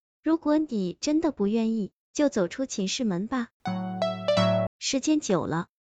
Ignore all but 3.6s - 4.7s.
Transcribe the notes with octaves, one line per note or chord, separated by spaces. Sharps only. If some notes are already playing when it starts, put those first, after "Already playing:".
A2 F#3 F#5
E5
D5
A2 F#3 E5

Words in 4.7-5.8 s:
时间久了，